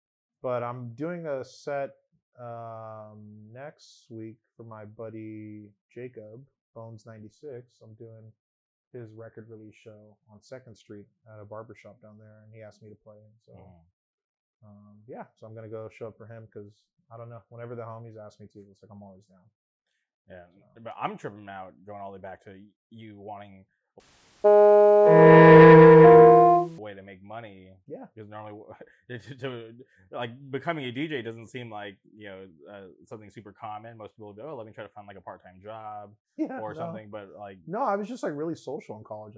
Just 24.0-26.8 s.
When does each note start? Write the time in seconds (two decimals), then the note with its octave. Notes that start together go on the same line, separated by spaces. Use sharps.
24.45 G#3
25.08 E3 A#4
26.04 F4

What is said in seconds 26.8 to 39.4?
way to make money. Yeah. because normally to, to like becoming a DJ doesn't seem like you know uh, something super common. Most people go, oh, let me try to find like a part time job Yeah, or no. something. But like, No, I was just like really social in college.